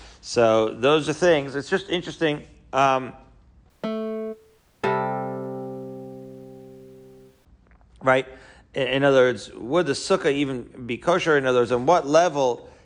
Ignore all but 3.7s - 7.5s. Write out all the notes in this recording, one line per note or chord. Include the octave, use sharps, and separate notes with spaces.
A3
C3 G3 A4